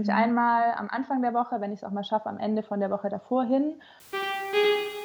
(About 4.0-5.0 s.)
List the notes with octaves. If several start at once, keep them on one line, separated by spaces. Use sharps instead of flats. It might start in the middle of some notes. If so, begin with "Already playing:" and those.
G4
G#4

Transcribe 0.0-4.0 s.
mich einmal am Anfang der Woche, wenn ich es auch mal schaffe, am Ende von der Woche davor hin